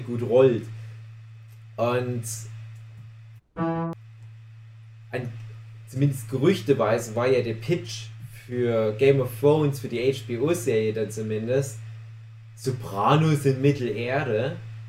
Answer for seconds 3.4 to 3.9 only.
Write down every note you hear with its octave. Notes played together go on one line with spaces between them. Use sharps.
E3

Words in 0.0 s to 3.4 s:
gut rollt. Und